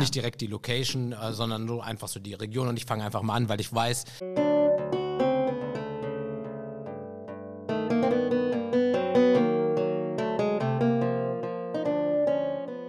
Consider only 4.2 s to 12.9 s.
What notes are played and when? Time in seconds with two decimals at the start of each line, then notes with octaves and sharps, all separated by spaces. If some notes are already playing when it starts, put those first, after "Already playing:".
Already playing: F#3
4.36 D2 D4
4.78 D2
4.92 F#4
5.19 C#3 C4
5.47 B3
5.61 D2
5.75 A3
6.02 C#3
6.44 D2
6.86 G2
7.28 G2
7.69 D#3 A3
7.90 A#3
8.03 C4
8.10 G2 B3
8.31 B3
8.52 G2 A#3
8.73 B3
8.94 F#3 C4
9.15 B3
9.35 D#3 A#3
9.77 F#3
10.18 D2 A3
10.39 G#3
10.60 C3 A3
10.81 A#3
11.01 F3
11.43 F3
11.74 D#4
11.85 D2 D4
12.27 F3 C#4
12.68 B3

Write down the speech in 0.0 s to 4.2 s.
nicht direkt die Location, äh, sondern nur einfach so die Region. Und ich fange einfach mal an, weil ich weiß,